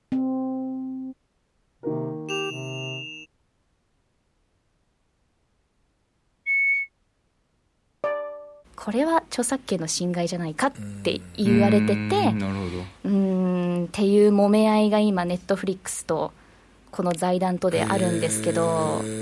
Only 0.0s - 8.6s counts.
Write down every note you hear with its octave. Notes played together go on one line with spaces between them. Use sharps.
C4
C3 D#3 A#3 A#4
G4 E7 F7
C3
C#7
D5